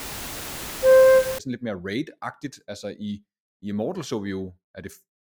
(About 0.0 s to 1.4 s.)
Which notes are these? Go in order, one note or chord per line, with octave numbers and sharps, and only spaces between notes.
C5